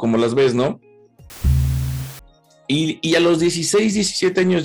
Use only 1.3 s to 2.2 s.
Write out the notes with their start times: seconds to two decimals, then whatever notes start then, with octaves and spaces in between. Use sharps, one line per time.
1.44 D2 C3